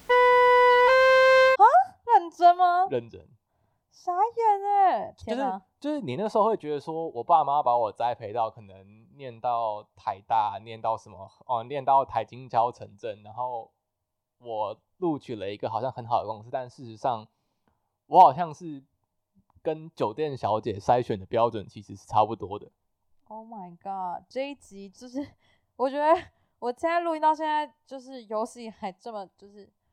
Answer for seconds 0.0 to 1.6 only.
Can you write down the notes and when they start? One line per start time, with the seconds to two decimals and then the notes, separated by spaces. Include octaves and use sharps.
0.10 B4
0.88 C5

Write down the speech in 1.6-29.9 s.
认真吗？认真。傻眼哎！就是！就是你那时候会觉得说，我爸妈把我栽培到可能念到台大，念到什么哦，念到台金交城镇，然后我录取了一个好像很好的公司，但事实上我好像是跟酒店小姐筛选的标准其实是差不多的。Oh my god！这一集就是，我觉得我现在录音到现在，就是有史以来这么就是